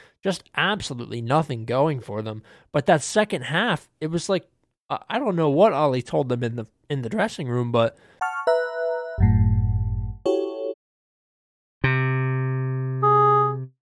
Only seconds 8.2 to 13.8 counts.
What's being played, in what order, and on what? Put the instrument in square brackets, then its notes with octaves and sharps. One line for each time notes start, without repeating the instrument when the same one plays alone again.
[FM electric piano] F#5 A5 C#6 F6
B4 E5 A#5 F#6
G1 F#2 A2
E4 F#4 G4 A4 C#5
[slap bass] C3
[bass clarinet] G#4